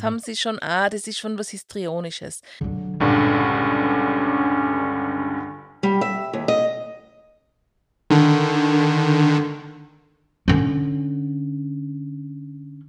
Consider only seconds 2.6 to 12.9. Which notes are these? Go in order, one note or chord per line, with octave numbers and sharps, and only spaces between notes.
D3 F#3
C#2 G2 A#2 D3 C#4
G3
E5
D#2
D#5
D3 D#3
D3 C#4